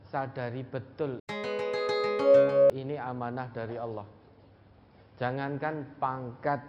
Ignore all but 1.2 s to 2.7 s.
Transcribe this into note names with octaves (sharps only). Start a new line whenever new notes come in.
G#3
B3
G#3
G#4
G#4
G#3
C#4
C#3
C#4